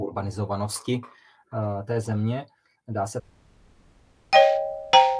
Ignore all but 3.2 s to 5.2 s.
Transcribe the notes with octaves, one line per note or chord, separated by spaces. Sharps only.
C#5 D#5 G5
C5 G5 A#5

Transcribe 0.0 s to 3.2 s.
urbanizovanosti té země. Dá se